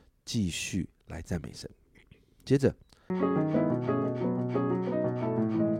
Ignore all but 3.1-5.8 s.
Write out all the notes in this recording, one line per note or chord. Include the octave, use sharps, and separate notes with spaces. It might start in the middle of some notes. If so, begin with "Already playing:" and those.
Already playing: F#3
C#4 G#4
D#3
G#3 B3 E4
B2
A3 C#4 G#4
B2
F#3 B3
B2
F#3 C#4 G#4
F#3
B3 D#4
B2
A3 E4 A4
A2
E3
G#3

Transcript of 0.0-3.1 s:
继续来赞美神。接着